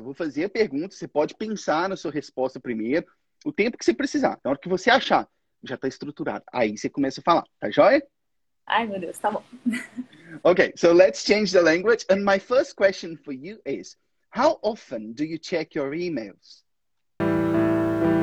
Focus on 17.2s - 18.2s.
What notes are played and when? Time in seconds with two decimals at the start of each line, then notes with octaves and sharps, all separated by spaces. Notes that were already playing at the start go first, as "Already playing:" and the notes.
Already playing: A2 E3 G3
17.54 A2
18.01 E3 G3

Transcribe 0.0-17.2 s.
Eu vou fazer a pergunta, você pode pensar na sua resposta primeiro, o tempo que você precisar. Na hora que você achar, já está estruturado. Aí você começa a falar, tá joia? Ai, meu Deus, tá bom. okay, so let's change the language. And my first question for you is How often do you check your emails?